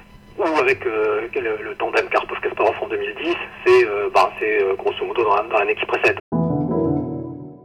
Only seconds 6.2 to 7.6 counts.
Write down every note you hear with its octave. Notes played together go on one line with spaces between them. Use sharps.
E3 B3 E4
D3
F#3 B3 E4 A#4
D3